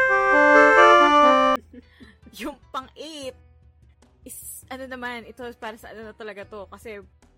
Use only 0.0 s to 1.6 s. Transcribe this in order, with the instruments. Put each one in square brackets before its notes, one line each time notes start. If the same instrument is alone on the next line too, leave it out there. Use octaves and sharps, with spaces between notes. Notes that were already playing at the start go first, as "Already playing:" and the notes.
Already playing: [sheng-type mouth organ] C5
G4
D4
A4
F4 D5
D4
C4